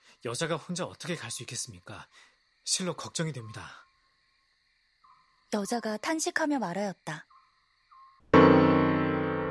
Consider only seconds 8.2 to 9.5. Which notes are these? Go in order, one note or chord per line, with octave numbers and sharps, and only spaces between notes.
F#2 D#3 C4 A4 B4 C#6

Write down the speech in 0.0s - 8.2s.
여자가 혼자 어떻게 갈 수 있겠습니까? 실로 걱정이 됩니다. 여자가 탄식하며 말하였다.